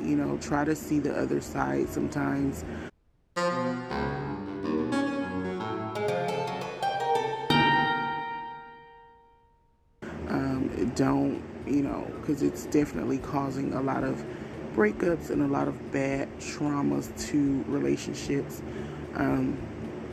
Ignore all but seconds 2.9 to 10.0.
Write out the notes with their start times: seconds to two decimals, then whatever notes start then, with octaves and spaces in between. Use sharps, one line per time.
3.36 F3
3.51 B2
3.90 C#2
4.11 G2
4.46 G2
4.63 D#2
4.78 B2
4.92 C#4
5.07 C#4
5.22 F#2
5.44 F#3
5.60 A2
5.95 G#3
6.08 F3
6.28 A4
6.47 F#3
6.61 B4
6.83 G5
7.00 A#4
7.15 A4
7.50 A#4 G5 A#5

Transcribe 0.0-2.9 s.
You know, try to see the other side sometimes.